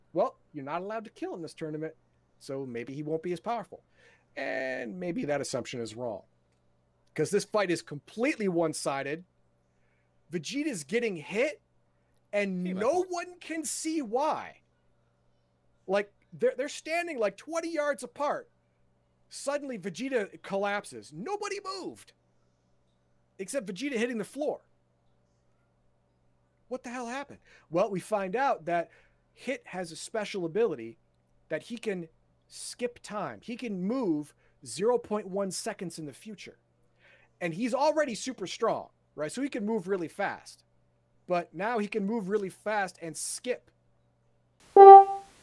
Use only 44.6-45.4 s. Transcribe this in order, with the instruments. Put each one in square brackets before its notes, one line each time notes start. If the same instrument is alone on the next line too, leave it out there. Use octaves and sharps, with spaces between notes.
[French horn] G4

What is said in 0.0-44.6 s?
Well, you're not allowed to kill in this tournament, so maybe he won't be as powerful, and maybe that assumption is wrong, because this fight is completely one-sided. Vegeta's getting hit, and Hey, no one can see why. Like they're they're standing like 20 yards apart. Suddenly, Vegeta collapses. Nobody moved, except Vegeta hitting the floor. What the hell happened? Well, we find out that Hit has a special ability that he can skip time. He can move 0.1 seconds in the future. And he's already super strong, right? So he can move really fast. But now he can move really fast and skip,